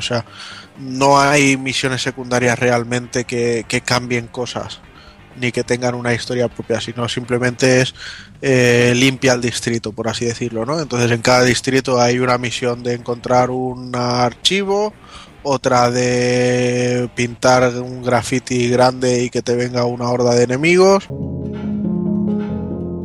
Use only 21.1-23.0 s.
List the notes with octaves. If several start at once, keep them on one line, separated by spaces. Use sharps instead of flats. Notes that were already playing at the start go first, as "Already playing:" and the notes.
Already playing: F1 C#3 G#3
F2
G#3
G#1
F3
G#2
G#3
F1
F3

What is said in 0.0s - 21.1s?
O sea, no hay misiones secundarias realmente que, que cambien cosas, ni que tengan una historia propia, sino simplemente es eh, limpia el distrito, por así decirlo, ¿no? Entonces en cada distrito hay una misión de encontrar un archivo, otra de pintar un graffiti grande y que te venga una horda de enemigos,